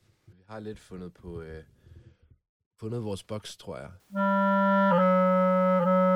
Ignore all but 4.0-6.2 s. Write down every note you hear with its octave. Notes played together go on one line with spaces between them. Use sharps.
G3
F3
F#3
F3
F#3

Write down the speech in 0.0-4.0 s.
vi har lidt fundet på øh, fundet vores boks, tror jeg.